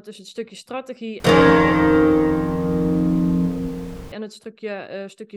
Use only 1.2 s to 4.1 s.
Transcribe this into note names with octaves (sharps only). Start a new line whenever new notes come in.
F2 D#3 C#4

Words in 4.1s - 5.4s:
en het stukje, uh, stukje